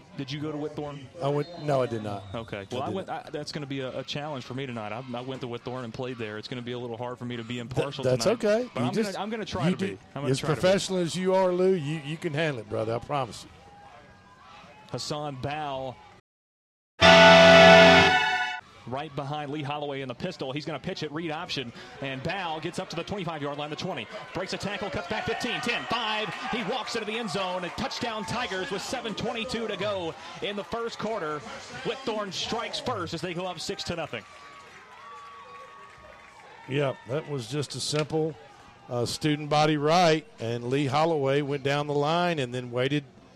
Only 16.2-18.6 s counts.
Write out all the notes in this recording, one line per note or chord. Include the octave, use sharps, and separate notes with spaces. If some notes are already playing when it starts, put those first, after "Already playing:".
F2 G4 A4 E5 F#5 A5 B5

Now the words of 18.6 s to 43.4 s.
Right behind Lee Holloway in the pistol. He's going to pitch it, read option, and Bow gets up to the 25 yard line, the 20. Breaks a tackle, cuts back 15, 10, 5. He walks into the end zone. A touchdown Tigers with 7.22 to go in the first quarter. Whitthorne strikes first as they go up 6 to nothing. Yeah, that was just a simple uh, student body right, and Lee Holloway went down the line and then waited